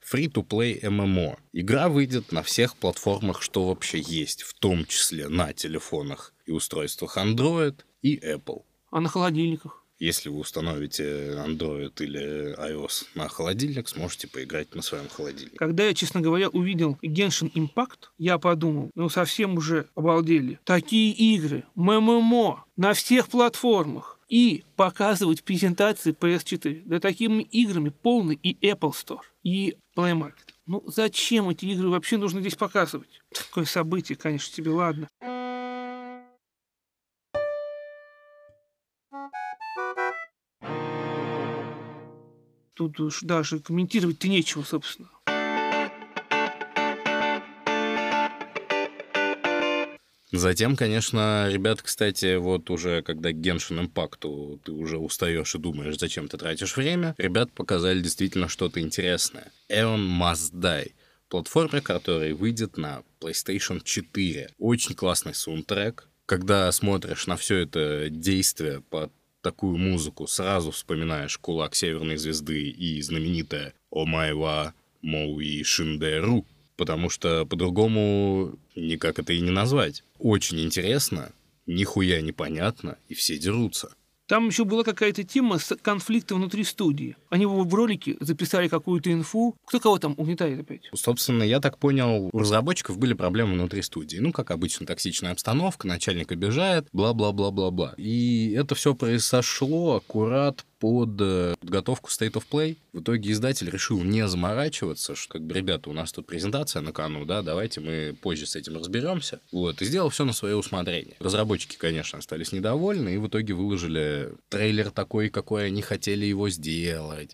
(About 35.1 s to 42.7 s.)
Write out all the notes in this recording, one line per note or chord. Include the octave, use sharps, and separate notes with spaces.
B3
D5
C#4
F#5 G#5
A5
F#4 B4 D6
F#4 B4 E5 G5
E5
A#2 D3 D#3 F3 D#4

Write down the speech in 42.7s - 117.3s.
Тут уж даже комментировать-то нечего, собственно. Затем, конечно, ребят, кстати, вот уже когда к Genshin Impact ты уже устаешь и думаешь, зачем ты тратишь время, ребят показали действительно что-то интересное. Eon Must Die. Платформер, который выйдет на PlayStation 4. Очень классный саундтрек. Когда смотришь на все это действие под такую музыку, сразу вспоминаешь «Кулак Северной Звезды» и знаменитое «Омайва Моуи Шиндеру», потому что по-другому никак это и не назвать. Очень интересно, нихуя непонятно, и все дерутся. Там еще была какая-то тема с конфликтом внутри студии. Они в ролике записали какую-то инфу. Кто кого там угнетает опять? Собственно, я так понял, у разработчиков были проблемы внутри студии. Ну, как обычно, токсичная обстановка, начальник обижает, бла-бла-бла-бла-бла. И это все произошло аккурат под э, подготовку State of Play. В итоге издатель решил не заморачиваться, что как бы, ребята, у нас тут презентация на кону, да, давайте мы позже с этим разберемся. Вот, и сделал все на свое усмотрение. Разработчики, конечно, остались недовольны, и в итоге выложили трейлер такой, какой они хотели его сделать,